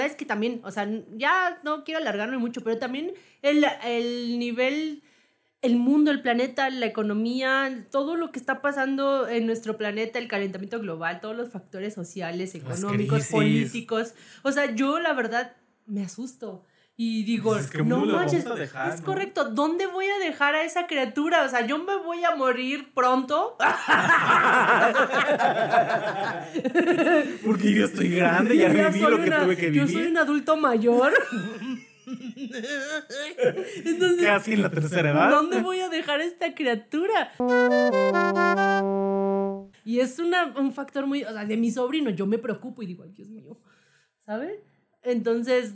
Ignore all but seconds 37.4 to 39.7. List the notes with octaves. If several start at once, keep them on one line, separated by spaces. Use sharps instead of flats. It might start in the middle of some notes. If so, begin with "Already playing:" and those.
Already playing: B3
B4
D5
G3 C5
F4
F4
G4